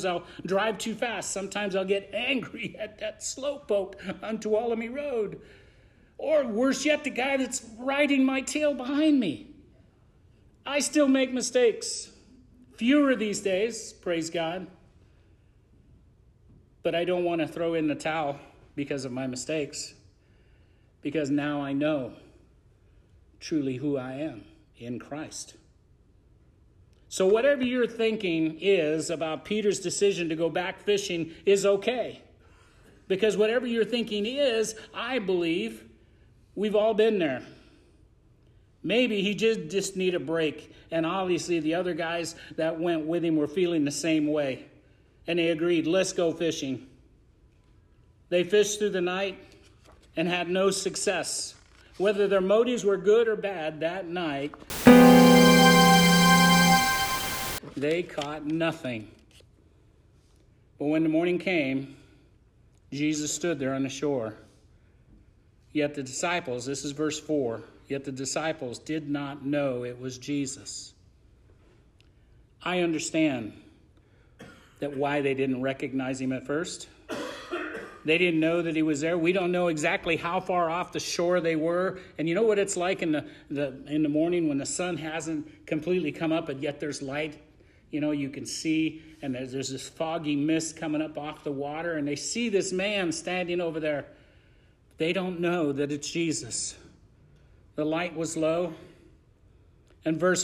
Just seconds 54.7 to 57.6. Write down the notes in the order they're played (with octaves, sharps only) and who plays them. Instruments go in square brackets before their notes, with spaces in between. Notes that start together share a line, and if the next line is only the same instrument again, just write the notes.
[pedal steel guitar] F3 G#3 G4 [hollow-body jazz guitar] B3 [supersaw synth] G5 C6 G6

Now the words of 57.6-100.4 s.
they caught nothing. But when the morning came, Jesus stood there on the shore. Yet the disciples, this is verse 4, yet the disciples did not know it was Jesus. I understand that why they didn't recognize him at first. They didn't know that he was there. We don't know exactly how far off the shore they were. And you know what it's like in the, the in the morning when the sun hasn't completely come up, but yet there's light. You know, you can see, and there's, there's this foggy mist coming up off the water, and they see this man standing over there. They don't know that it's Jesus. The light was low. And verse